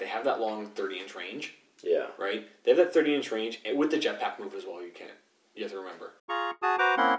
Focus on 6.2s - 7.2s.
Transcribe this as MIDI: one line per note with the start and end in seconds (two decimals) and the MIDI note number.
6.29 6.51 65
6.29 6.51 68
6.29 6.51 82
6.29 6.51 85
6.62 6.76 66
6.62 6.76 68
6.62 6.76 81
6.62 6.76 87
6.79 6.95 66
6.79 6.95 71
6.79 6.95 72
6.79 6.95 82
6.79 6.95 86
6.97 7.14 58
6.97 7.14 60
6.97 7.14 61
6.97 7.14 64
6.97 7.14 78
6.97 7.14 84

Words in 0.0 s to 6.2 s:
They have that long thirty inch range, Yeah, right? They have that thirty inch range and with the jetpack move as well. You can you have to remember,